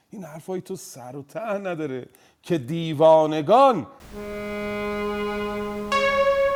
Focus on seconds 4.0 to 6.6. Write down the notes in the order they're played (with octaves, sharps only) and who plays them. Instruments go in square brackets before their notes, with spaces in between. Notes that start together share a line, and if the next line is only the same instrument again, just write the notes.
[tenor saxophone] G#3
[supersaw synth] C#5